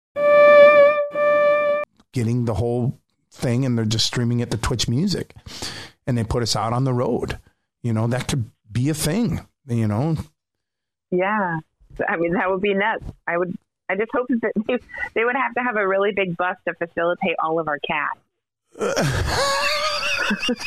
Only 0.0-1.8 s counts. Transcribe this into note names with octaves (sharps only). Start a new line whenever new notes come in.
D5
D5